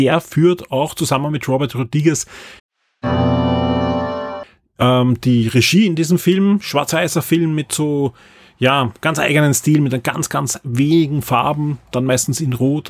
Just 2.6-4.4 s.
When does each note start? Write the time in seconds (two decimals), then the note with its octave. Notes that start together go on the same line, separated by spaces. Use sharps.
3.04 F2 B2 G3 A3 B3 C4 D5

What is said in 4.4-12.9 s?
ähm, die Regie in diesem Film. Schwarz-weißer Film mit so ja, ganz eigenen Stil mit ganz, ganz wenigen Farben, dann meistens in Rot.